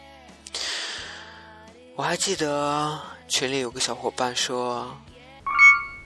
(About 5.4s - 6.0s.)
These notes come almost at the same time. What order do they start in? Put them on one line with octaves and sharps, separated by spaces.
C#6 D6 F6 C#7